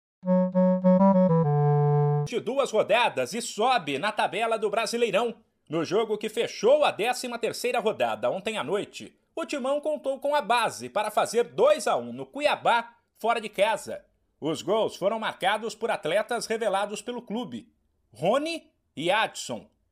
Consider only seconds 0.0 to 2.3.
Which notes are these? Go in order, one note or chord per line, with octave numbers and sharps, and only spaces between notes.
F#3
F#3
F#3
G3
F#3
E3
D3